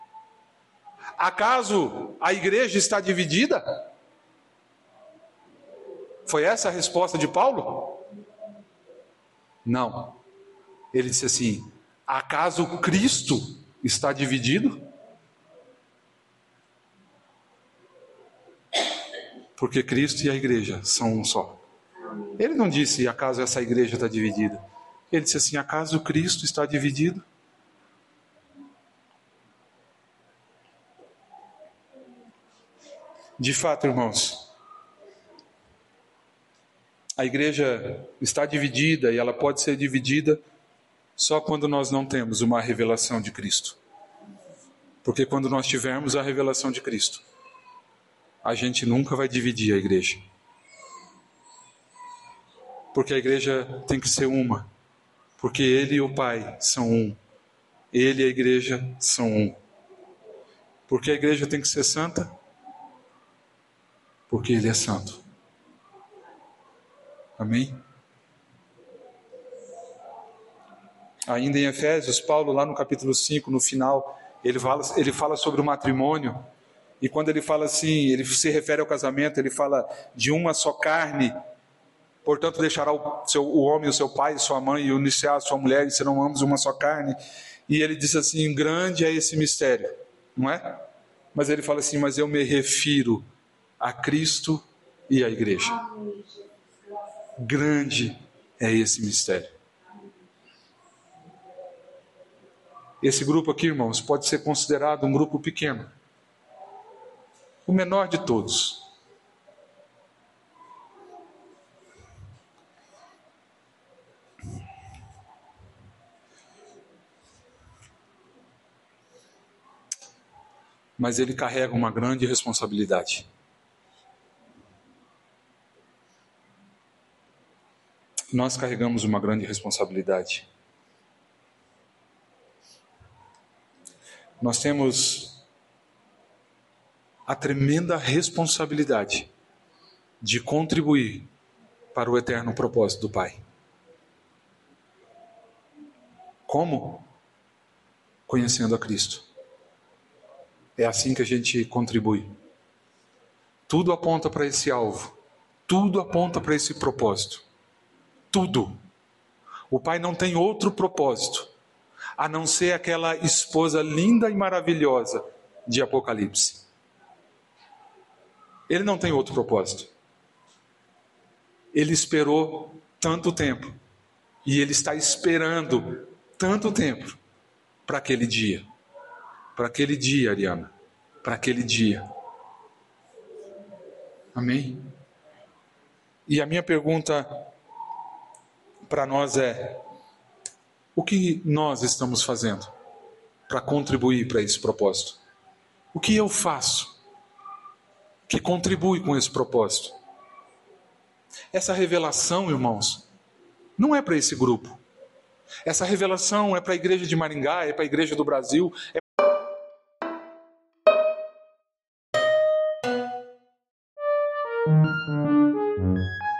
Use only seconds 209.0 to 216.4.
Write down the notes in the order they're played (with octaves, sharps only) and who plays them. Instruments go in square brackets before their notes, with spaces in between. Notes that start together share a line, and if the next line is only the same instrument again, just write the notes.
[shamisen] D5
E4
D#5
[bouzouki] D#5
B3
[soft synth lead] D5
D5
A#4
D#3
F6
D3
D4
G#4
F#2
G#6
G#5